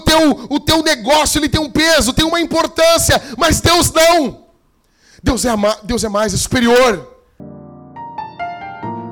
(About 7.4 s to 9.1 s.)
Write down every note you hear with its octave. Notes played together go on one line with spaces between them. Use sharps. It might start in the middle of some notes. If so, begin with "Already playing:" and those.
Already playing: F2 D3 G3 A#3
A#5
A5
F5
G5
A2 F3 A#3 A#5